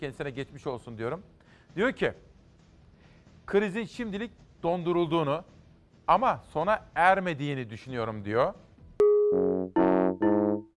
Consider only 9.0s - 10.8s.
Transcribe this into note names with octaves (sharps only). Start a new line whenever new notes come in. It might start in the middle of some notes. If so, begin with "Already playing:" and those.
Already playing: G#4
F#2
F#2 E4
G#2 E4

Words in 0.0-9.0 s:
Kendisine geçmiş olsun diyorum. Diyor ki, krizin şimdilik dondurulduğunu ama sona ermediğini düşünüyorum diyor.